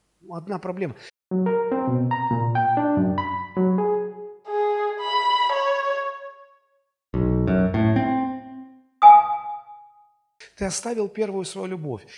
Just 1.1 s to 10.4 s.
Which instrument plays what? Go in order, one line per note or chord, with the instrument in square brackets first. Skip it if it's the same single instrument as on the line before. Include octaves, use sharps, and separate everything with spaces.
[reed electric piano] F#3
A#4
C4
B2
A#5
A#2
G5
D4
F#2
B5
F#3
G#4
[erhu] G#4
B5
C#5
[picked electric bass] B1
F#2
A2
C4
[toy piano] F5 G#5 D#6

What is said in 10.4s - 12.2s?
Ты оставил первую свою любовь.